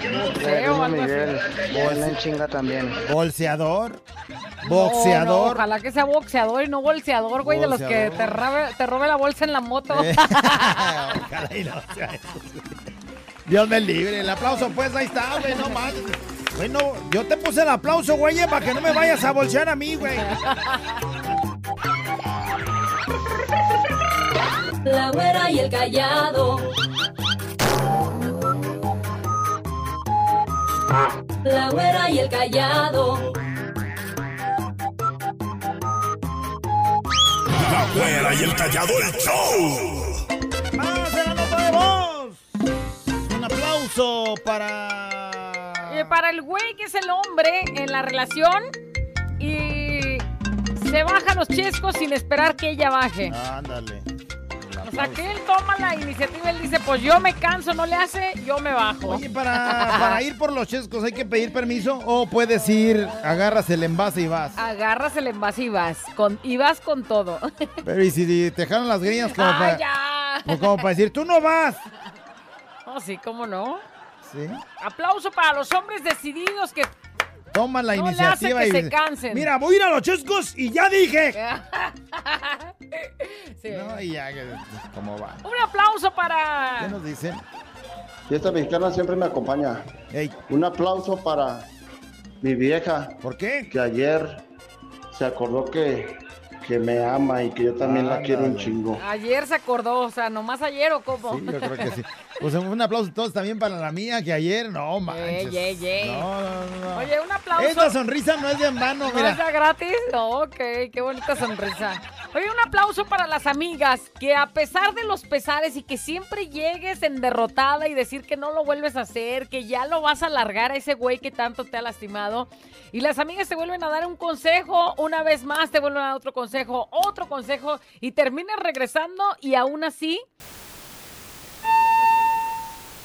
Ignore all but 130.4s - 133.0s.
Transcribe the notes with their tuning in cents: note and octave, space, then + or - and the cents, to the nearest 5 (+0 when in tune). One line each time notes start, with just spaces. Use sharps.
A5 +45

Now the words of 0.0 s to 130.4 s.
Boxeo o Luis algo así. Miguel. Buena en chinga también. Bolseador. No, no, Boxeador. ojalá que sea boxeador y no bolseador, güey, de los que Bolseador. te robe, te robe la bolsa en la moto. Eh. Ojalá y no sea eso. Dios me libre. El aplauso, pues, ahí está, güey. No mames. Bueno, yo te puse el aplauso, güey, eh, para que no me vayas a bolsear a mí, güey. La güera y el callado. La güera y el callado. La güera y el callado el show. Aplauso para. Eh, para el güey que es el hombre en la relación y se baja los chescos sin esperar que ella baje. Ándale. O sea, que él toma la iniciativa, él dice, pues yo me canso, no le hace, yo me bajo. Oye, para, para ir por los chescos, ¿hay que pedir permiso? ¿O puedes ir, agarras el envase y vas? Agarras el envase y vas, con, y vas con todo. Pero ¿y si te jalan las greñas como ¡Ah, para, ya! pues como para decir, tú no vas? Oh, sí, cómo no. Sí. Aplauso para los hombres decididos que Toman la No le iniciativa hace que y se cansen. Mira, voy a ir a los chescos y ya dije. Sí. No, y ya, que- ¿cómo va? Un aplauso ¿Qué para nos dicen? Fiesta mexicana siempre me acompaña. Un aplauso para mi vieja. ¿Por qué? Que ayer se acordó que, que me ama y que yo también la quiero un chingo. ayer se acordó, o sea, nomás ayer o cómo. Sí, yo creo que sí. Pues un aplauso todos también para la mía, que ayer, no manches. Ey, ey, ey. No, no, no. Oye, un aplauso. Esta sonrisa no es de en vano, ¿No mira. está gratis? No, ok, qué bonita sonrisa. Oye, un aplauso para las amigas que a pesar de los pesares y que siempre llegues en derrotada y decir que no lo vuelves a hacer, que ya lo vas a largar a ese güey que tanto te ha lastimado. Y las amigas te vuelven a dar un consejo, una vez más te vuelven a dar otro consejo, otro consejo y terminas regresando y aún así